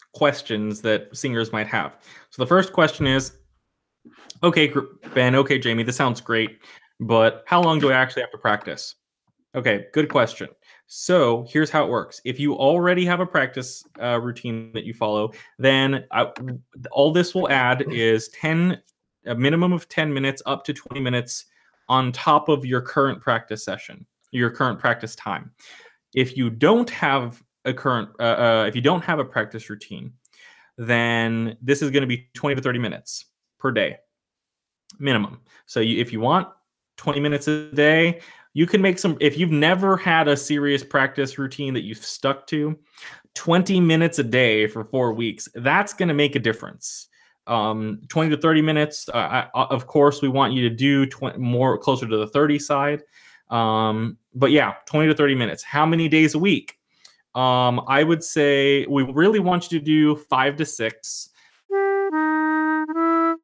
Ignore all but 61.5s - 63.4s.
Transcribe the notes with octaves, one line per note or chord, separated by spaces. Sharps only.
G4
D#4
D#4
E4